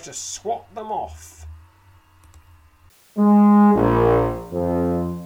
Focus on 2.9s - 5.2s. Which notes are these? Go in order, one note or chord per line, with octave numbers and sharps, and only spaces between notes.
G#3
A#1
F2